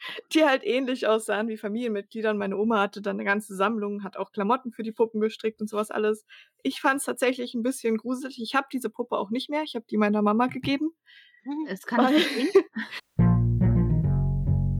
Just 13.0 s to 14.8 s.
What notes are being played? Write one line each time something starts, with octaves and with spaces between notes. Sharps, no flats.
A#1 A#2 F3
A#1 A#2 F#3
F3
D#3
F#1 F#2 C#3
F#1 F#2 C#3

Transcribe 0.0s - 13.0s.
die halt ähnlich aussahen wie Familienmitglieder und meine Oma hatte dann 'ne ganze Sammlung, hat auch Klamotten für die Puppen gestrickt und so was alles. Ich fand's tatsächlich 'n bisschen gruselig. Ich habe diese Puppe auch nicht mehr. Ich habe die meiner Mama gegeben. Das kann Weil ich verstehen.